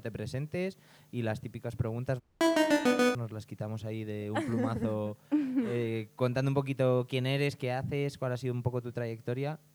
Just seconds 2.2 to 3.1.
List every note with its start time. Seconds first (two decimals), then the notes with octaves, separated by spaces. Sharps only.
2.41 E4
2.56 D#4
2.71 D4
2.85 B3
2.99 B3